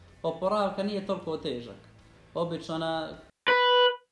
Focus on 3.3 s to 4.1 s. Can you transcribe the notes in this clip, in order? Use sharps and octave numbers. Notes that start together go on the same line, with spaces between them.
B4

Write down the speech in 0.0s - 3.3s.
oporavka nije toliko težak. Obično na,